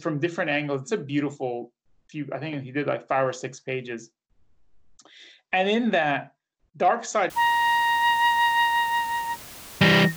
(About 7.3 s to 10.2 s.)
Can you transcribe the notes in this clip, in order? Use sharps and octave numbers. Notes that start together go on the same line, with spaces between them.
A#5
E3 G3 A#6